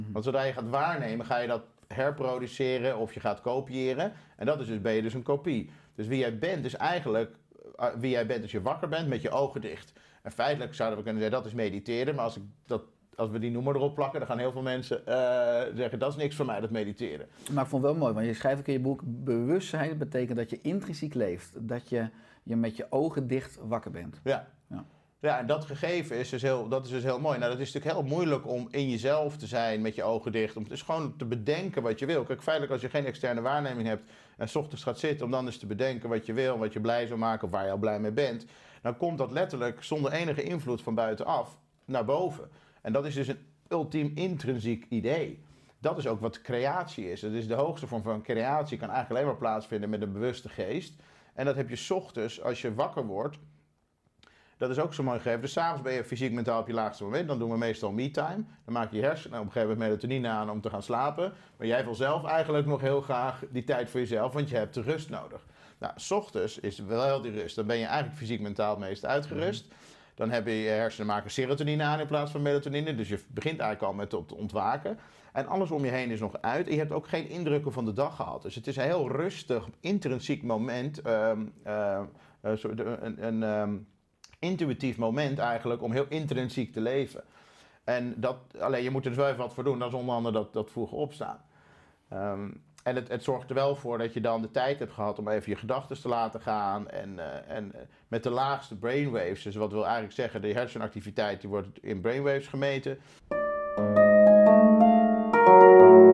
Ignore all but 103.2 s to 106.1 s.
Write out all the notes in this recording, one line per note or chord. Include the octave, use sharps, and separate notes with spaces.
D5
G#2
D#5
G#5
A3
F5
A#4
F#3
A#4
A2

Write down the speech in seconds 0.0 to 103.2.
Want zodra je gaat waarnemen, ga je dat herproduceren of je gaat kopiëren. En dat is dus, ben je dus een kopie. Dus wie jij bent is eigenlijk eh, wie jij bent als je wakker bent met je ogen dicht. En feitelijk zouden we kunnen zeggen dat is mediteren, maar als, ik dat, als we die noemer erop plakken, dan gaan heel veel mensen eh, zeggen dat is niks voor mij, dat mediteren. Maar ik vond het wel mooi, want je schrijft ook in je boek... bewustzijn betekent dat je intrinsiek leeft. Dat je, je met je ogen dicht wakker bent. Ja. Ja. Ja, en dat gegeven is dus heel, dat is dus heel mooi. Nou, dat is natuurlijk heel moeilijk om in jezelf te zijn met je ogen dicht. Om dus gewoon te bedenken wat je wil. Kijk, feitelijk als je geen externe waarneming hebt en s ochtends gaat zitten om dan eens te bedenken wat je wil, wat je blij zou maken of waar je al blij mee bent, dan komt dat letterlijk zonder enige invloed van buitenaf naar boven. En dat is dus een ultiem intrinsiek idee. Dat is ook wat creatie is. Dat is de hoogste vorm van creatie. Kan eigenlijk alleen maar plaatsvinden met een bewuste geest. En dat heb je 's ochtends als je wakker wordt. Dat is ook zo mooi gegeven. Dus s'avonds ben je fysiek mentaal op je laagste moment. Dan doen we meestal me-time. Dan maak je hersenen op een gegeven moment melatonine aan om te gaan slapen. Maar jij wil zelf eigenlijk nog heel graag die tijd voor jezelf, want je hebt de rust nodig. Nou, s ochtends is wel die rust. Dan ben je eigenlijk fysiek mentaal het meest uitgerust. Dan hebben je hersenen maken serotonine aan in plaats van melatonine. Dus je begint eigenlijk al met te ontwaken. En alles om je heen is nog uit. En je hebt ook geen indrukken van de dag gehad. Dus het is een heel rustig, intrinsiek moment. ehm, eh, eh, de- een, een ehm, intuïtief moment eigenlijk om heel intrinsiek te leven. En dat, alleen je moet er dus wel even wat voor doen. Dat is onder andere dat, dat vroeg opstaan. Ehm, en het, het zorgt er wel voor dat je dan de tijd hebt gehad om even je gedachten te laten gaan. En, eh, en eh, met de laagste brainwaves, dus wat wil eigenlijk zeggen, de hersenactiviteit die wordt in brainwaves gemeten.